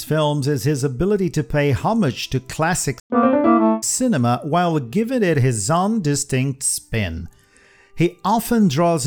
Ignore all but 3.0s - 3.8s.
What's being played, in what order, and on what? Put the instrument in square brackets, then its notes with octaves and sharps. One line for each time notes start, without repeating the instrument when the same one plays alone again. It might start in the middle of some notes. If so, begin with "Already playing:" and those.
[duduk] A#3 [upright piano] B3
[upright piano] C4
D4
[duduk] A#3 [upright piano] E4
[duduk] A3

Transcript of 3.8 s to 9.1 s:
cinema while giving it his own distinct spin. He often draws